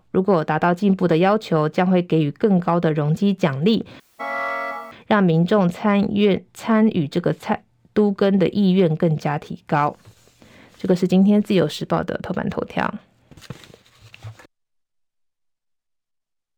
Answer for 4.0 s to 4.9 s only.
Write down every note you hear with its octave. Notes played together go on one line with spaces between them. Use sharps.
A#3 C#4 E5 C#6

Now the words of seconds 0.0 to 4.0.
如果达到进步的要求，将会给予更高的容积奖励，